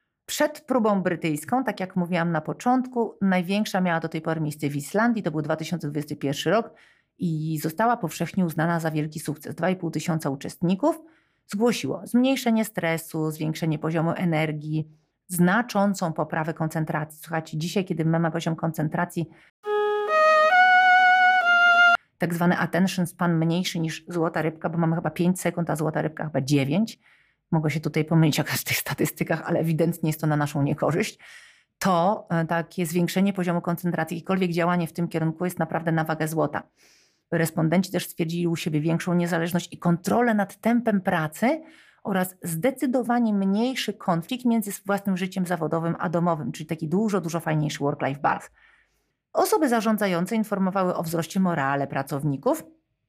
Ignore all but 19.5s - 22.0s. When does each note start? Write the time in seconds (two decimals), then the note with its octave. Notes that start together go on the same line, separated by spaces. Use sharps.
19.66 G#4
20.11 D#5
20.55 F#5
21.45 F5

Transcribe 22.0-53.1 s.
tak zwany attention span mniejszy niż złota rybka, bo mamy chyba 5 sekund, a złota rybka chyba 9. Mogę się tutaj pomylić jakaś w tych statystykach, ale ewidentnie jest to na naszą niekorzyść. To e, takie zwiększenie poziomu koncentracji, jakiekolwiek działanie w tym kierunku jest naprawdę na wagę złota. Respondenci też stwierdzili u siebie większą niezależność i kontrolę nad tempem pracy oraz zdecydowanie mniejszy konflikt między własnym życiem zawodowym a domowym, czyli taki dużo, dużo fajniejszy work-life balance. Osoby zarządzające informowały o wzroście morale pracowników